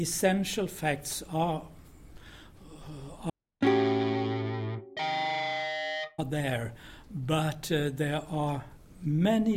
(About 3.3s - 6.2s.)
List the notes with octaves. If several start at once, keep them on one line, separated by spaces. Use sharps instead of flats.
A2 C#4 F#4 G4
D#5 G5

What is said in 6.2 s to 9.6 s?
are there, but uh, there are many